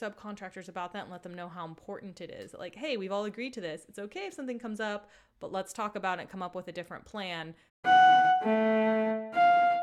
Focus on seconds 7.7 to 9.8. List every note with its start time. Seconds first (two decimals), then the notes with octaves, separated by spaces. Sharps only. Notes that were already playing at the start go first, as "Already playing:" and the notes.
7.85 F#5
8.43 A3
9.34 F5